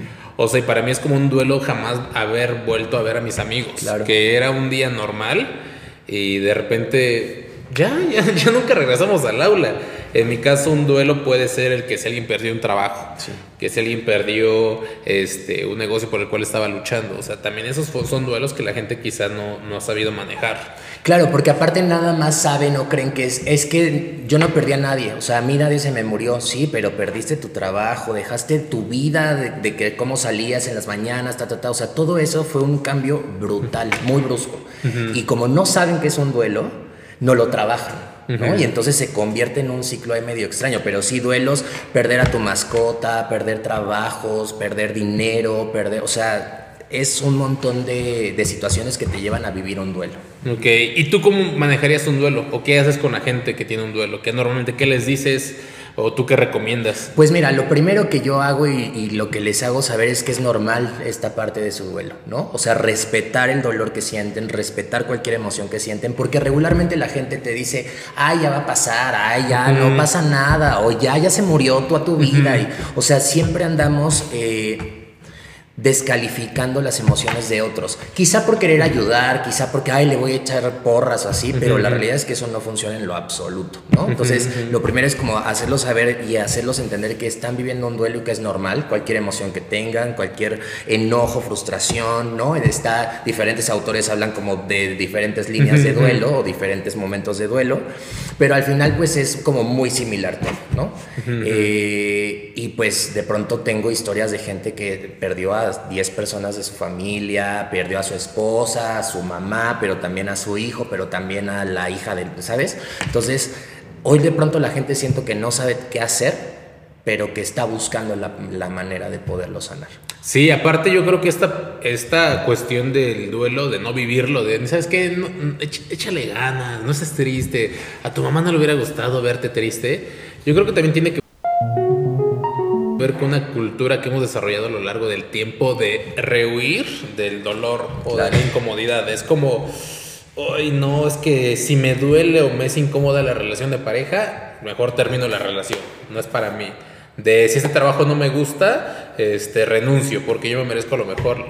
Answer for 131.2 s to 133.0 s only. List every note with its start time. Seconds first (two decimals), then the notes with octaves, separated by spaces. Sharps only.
131.44 F5
131.61 A#2
131.77 F#4
131.90 C#3
132.05 C3
132.19 G#4
132.31 B2
132.44 A#5
132.59 F#4
132.73 A3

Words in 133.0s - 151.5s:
ver con una cultura que hemos desarrollado a lo largo del tiempo de rehuir del dolor o de la incomodidad. Es como, hoy no, es que si me duele o me es incómoda la relación de pareja, mejor termino la relación, no es para mí. De si este trabajo no me gusta, este, renuncio porque yo me merezco lo mejor.